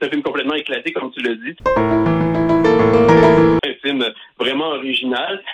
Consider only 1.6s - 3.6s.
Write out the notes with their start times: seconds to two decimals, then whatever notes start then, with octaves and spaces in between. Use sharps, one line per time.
1.66 C5
1.76 A2 A#4
1.91 E4
2.06 E3
2.21 E3
2.35 E4
2.49 E4
2.64 A#3 A4
2.79 A2
2.93 A#3
3.08 E3 A#4
3.17 A4
3.23 E4 A#4
3.37 E3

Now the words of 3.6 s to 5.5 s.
C'est un film vraiment original.